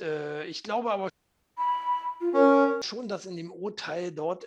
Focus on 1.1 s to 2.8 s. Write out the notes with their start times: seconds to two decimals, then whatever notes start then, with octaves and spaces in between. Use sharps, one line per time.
1.58 B5
2.21 F4
2.34 C#4 A#4